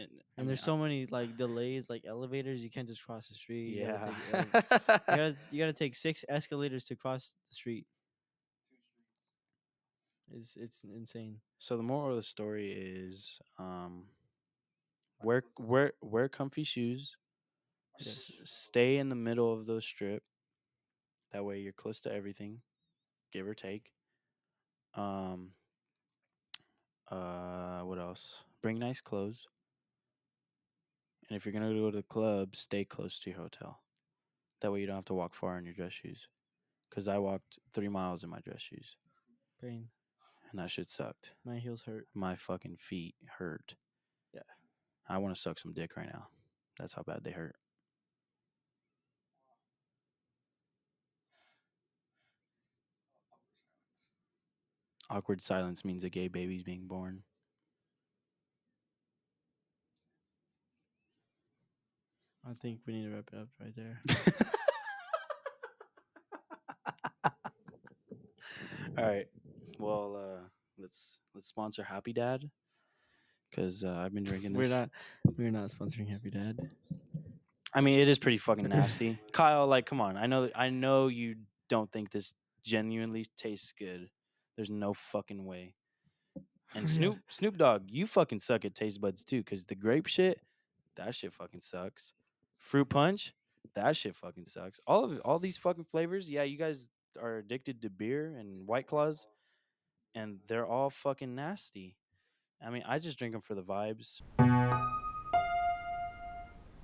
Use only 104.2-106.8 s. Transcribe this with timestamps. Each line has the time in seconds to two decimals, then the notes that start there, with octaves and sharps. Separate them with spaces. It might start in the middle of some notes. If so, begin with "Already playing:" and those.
104.39 B2
104.72 D#6
105.33 F5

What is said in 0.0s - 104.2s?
mean, And there's I- so many like delays, like elevators. You can't just cross the street. You gotta take Yeah. you gotta, you gotta take six escalators to cross the street. It's it's insane. so the moral of the story is, um, wear wear wear comfy shoes. S- stay in the middle of the strip. That way you're close to everything, give or take. Um. Uh, what else? Bring nice clothes. And if you're gonna go to the club, stay close to your hotel. That way you don't have to walk far in your dress shoes. Cause I walked three miles in my dress shoes, Pain. and that shit sucked. My heels hurt. My fucking feet hurt. Yeah. I want to suck some dick right now. That's how bad they hurt. Awkward silence means a gay baby's being born. I think we need to wrap it up right there. All right. Well, uh, let's let's sponsor Happy Dad because uh, I've been drinking this. we're not we're not sponsoring Happy Dad. I mean, it is pretty fucking nasty. Kyle, like, come on. I know. I know you don't think this genuinely tastes good. There's no fucking way. And Snoop Snoop Dogg, you fucking suck at taste buds too, because the grape shit, that shit fucking sucks. Fruit punch, that shit fucking sucks. All of all these fucking flavors, yeah, you guys are addicted to beer and White Claws, and they're all fucking nasty. I mean, I just drink them for the vibes,